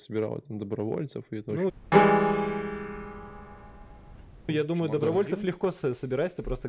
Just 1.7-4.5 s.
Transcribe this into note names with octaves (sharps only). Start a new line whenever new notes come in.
E3 G3 G#3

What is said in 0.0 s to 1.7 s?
собирала там добровольцев, и это Ну,